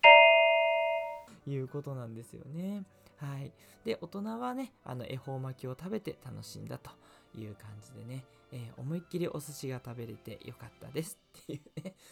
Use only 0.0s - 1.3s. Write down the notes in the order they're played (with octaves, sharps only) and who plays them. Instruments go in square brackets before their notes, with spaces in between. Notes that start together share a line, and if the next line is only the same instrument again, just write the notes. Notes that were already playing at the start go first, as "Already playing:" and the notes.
[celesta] D5 E5 A#5 C7 D#7 F7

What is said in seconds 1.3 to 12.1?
いうことなんですよね。はい。で、で大人はね、あの恵方巻きを食べて楽しんだという感じでね、えー、思いっきりお寿司が食べれてよかったですっていうね、